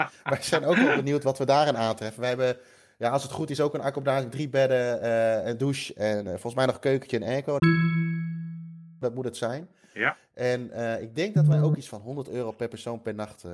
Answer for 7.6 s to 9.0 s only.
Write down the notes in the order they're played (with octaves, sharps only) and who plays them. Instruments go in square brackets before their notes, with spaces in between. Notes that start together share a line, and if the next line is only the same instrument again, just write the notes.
[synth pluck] E3 E6 G#6 C#7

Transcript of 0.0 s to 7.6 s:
wij zijn ook wel benieuwd wat we daarin aantreffen. Wij hebben, ja, als het goed is, ook een accommodatie. Drie bedden, eh, een douche en eh, volgens mij nog keukentje en airco.